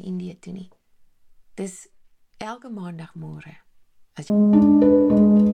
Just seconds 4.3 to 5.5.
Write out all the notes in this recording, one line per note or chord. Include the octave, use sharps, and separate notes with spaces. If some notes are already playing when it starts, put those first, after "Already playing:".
Already playing: G#3
D4
B4
G#3